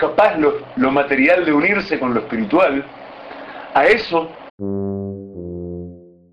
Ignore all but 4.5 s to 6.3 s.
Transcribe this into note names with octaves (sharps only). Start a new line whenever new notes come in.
G2
F2